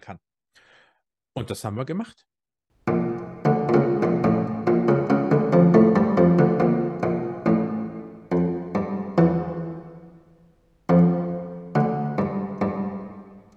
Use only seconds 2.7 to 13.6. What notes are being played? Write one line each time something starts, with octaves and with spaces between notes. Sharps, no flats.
A#1 A#2
D2 D3
A#2
C#2 C#3
A#1 A#2
A1 A2
A#1 A#2
C#2 C#3
C#2 C#3
D2 D3
F2 F3
A2 A3
G2 G3
F2 F3
D2 D3
A#1 A#2
A#1 A#2
A1 A2
F2
G2
E2 E3
F2 F3
D2 D3
G2
G2